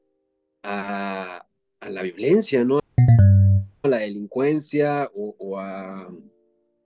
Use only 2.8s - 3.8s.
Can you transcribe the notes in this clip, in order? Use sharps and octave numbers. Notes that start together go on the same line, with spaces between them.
B2
A#2
G2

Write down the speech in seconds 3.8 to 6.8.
A la delincuencia o, a,